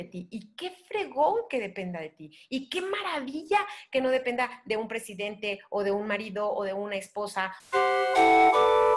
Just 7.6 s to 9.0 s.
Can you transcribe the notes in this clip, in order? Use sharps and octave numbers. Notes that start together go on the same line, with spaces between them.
G4 C5 F#5 C6
E4 G4 A4 F#5
A4 B4 D5 D6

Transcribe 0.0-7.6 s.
ti. Y qué fregón que dependa de ti. Y qué maravilla que no dependa de un presidente o de un marido o de una esposa